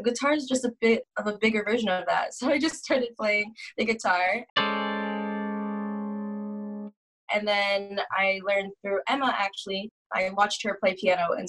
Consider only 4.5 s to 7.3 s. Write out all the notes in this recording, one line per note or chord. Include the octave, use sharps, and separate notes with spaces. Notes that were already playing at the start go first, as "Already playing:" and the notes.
G#3 C#4 A4 C5 D5